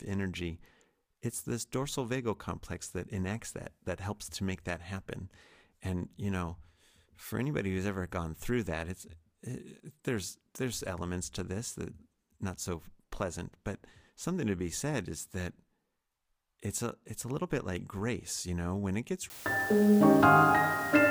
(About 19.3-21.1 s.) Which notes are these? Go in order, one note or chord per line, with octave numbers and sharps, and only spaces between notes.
G5 A6
G#3
D#3 C#4 D#4 G4 G5 C#6
F5 F#5 G#5 C6 D#6 F6
G#5 A#6
D4 F6 A6 C7 E7